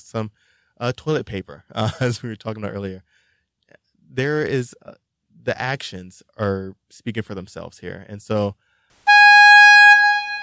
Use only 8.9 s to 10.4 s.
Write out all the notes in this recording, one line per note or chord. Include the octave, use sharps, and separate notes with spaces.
G#5